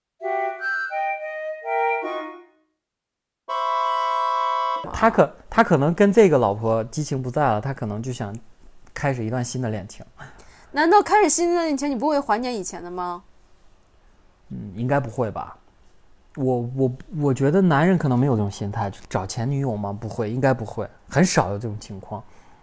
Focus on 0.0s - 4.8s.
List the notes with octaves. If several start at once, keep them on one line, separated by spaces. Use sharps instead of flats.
F#4 G4 E5 F#5
E6 F#6 G6
D#5 G5
D#5
A#4 E5 G5
D#4 F4 F#4 C#6
C5 E5 B5 C#6